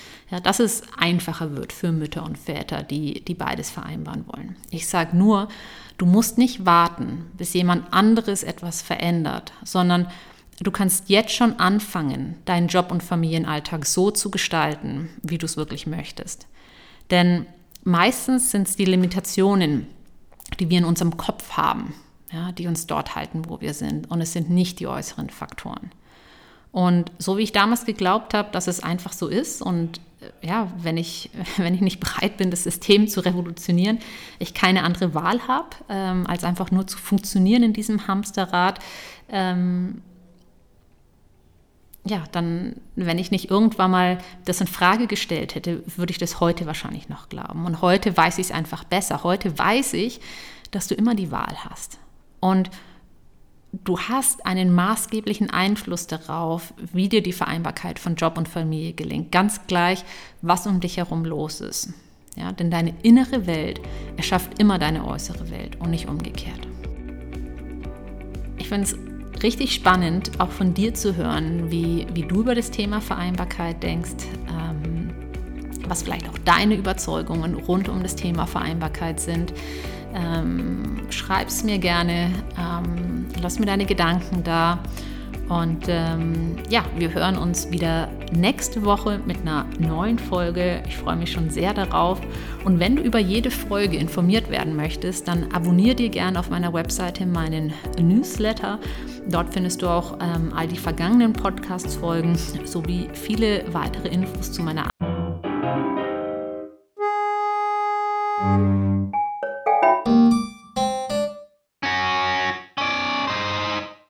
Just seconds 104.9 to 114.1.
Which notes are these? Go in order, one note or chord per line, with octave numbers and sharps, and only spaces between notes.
F2 E3 D5
D4 E4 G4 G#4 D5
C3 E4 C5 D#5 F5 G#5
C#4 D#4 E4 G4
D#4 G4 C5 D#5
G#4
G2
G#5
C#5
A4 D5 F5 G5 G#5
D#4 F#4 C#5 E5 G5 B5
D#2
D6
C4
D4
C#4 F#4
C#4 D5
D#4 C5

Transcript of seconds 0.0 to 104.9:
Ja, dass es einfacher wird für Mütter und Väter, die, die beides vereinbaren wollen. Ich sage nur, du musst nicht warten, bis jemand anderes etwas verändert, sondern du kannst jetzt schon anfangen, deinen Job und Familienalltag so zu gestalten, wie du es wirklich möchtest. Denn meistens sind es die Limitationen, die wir in unserem Kopf haben, ja, die uns dort halten, wo wir sind. Und es sind nicht die äußeren Faktoren. Und so wie ich damals geglaubt habe, dass es einfach so ist und äh, ja, wenn ich, wenn ich nicht bereit bin, das System zu revolutionieren, ich keine andere Wahl habe, ähm, als einfach nur zu funktionieren in diesem Hamsterrad, ähm, ja, dann, wenn ich nicht irgendwann mal das in Frage gestellt hätte, würde ich das heute wahrscheinlich noch glauben. Und heute weiß ich es einfach besser. Heute weiß ich, dass du immer die Wahl hast. Und du hast einen maßgeblichen Einfluss darauf, wie dir die Vereinbarkeit von Job und Familie gelingt. Ganz gleich, was um dich herum los ist. Ja, denn deine innere Welt erschafft immer deine äußere Welt und nicht umgekehrt. Ich finde es richtig spannend, auch von dir zu hören, wie, wie du über das Thema Vereinbarkeit denkst, ähm, was vielleicht auch deine Überzeugungen rund um das Thema Vereinbarkeit sind. Ähm, Schreib es mir gerne, lass mir deine Gedanken da. Und ähm, ja, wir hören uns wieder nächste Woche mit einer neuen Folge. Ich freue mich schon sehr darauf. Und wenn du über jede Folge informiert werden möchtest, dann abonniere dir gerne auf meiner Webseite meinen Newsletter. Dort findest du auch ähm, all die vergangenen Podcast-Folgen sowie viele weitere Infos zu meiner